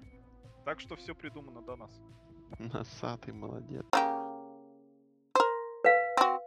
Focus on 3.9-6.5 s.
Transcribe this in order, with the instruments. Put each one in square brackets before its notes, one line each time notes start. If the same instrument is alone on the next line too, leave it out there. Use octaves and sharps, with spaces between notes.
[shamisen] C#3 A#3 G4
A#4 C5
[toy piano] B4 F5
[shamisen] C4 F#4